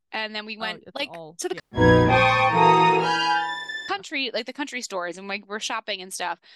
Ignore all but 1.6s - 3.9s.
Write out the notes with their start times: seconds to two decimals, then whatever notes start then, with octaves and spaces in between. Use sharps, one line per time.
1.75 A#1 F2 B2 D#4 B4 G#6
2.09 C5 G5 A5 C#6 D#6
2.50 E3 A#3 F#4 A4 A#5 D#6
3.03 G#5 B5 F6 G6
3.37 A6